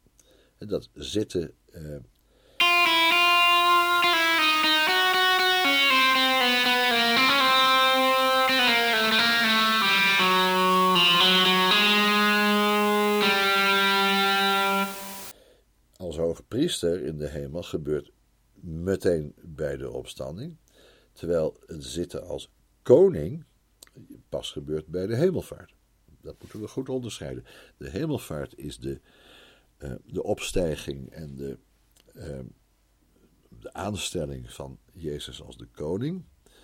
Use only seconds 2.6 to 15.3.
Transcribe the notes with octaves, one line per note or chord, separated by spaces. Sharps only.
F4
E4
F4
F4
E4
D#4
D#4
F#4
F#4
F#4
C#4
C4
C4
B3
B3
A#3
C4
C#4
C4
C4
B3
A#3
A3
A3
A#3
A3
G3
F#3
F3
F#3
F#3
G#3
G3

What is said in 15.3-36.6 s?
als hoge priester in de hemel gebeurt meteen bij de opstanding, terwijl het zitten als koning pas gebeurt bij de hemelvaart. Dat moeten we goed onderscheiden. De hemelvaart is de, uh, de opstijging en de, uh, de aanstelling van Jezus als de koning.